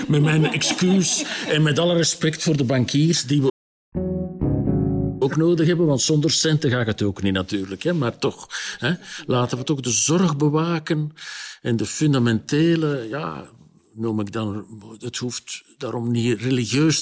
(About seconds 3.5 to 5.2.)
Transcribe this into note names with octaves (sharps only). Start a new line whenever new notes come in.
E2 F#3
C#2 G#2 B2
G#1 C#3 F#3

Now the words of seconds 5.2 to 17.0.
ook nodig hebben, want zonder centen gaat het ook niet natuurlijk. Hè? Maar toch, hè? laten we toch de zorg bewaken en de fundamentele, ja, noem ik dan, het hoeft daarom niet religieus